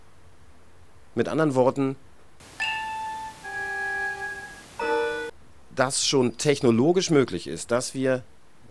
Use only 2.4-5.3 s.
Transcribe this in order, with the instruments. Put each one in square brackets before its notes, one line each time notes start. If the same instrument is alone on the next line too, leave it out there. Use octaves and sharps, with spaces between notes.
[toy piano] G5 [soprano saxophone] A5 [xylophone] A6 E7 F7
[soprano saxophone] G4 [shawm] G#5
[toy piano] D#4 A#4 A#5 [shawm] B4 [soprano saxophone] D5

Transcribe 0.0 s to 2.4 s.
Mit anderen Worten,